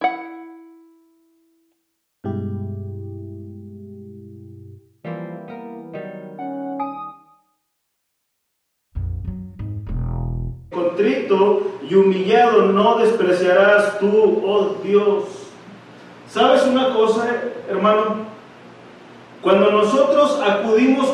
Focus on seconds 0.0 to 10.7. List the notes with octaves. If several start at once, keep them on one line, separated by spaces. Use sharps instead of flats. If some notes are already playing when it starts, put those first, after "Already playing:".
E4 F#5
G2 B2 G#3 E4 G4
E3 F3 G3 A#3 C4
A#3 B3 A#4
D#3 F#3 G3
C#4 F#5
G#5 D#6
A#1 F2
F#2 F#3
F2 G#2
E1 G#3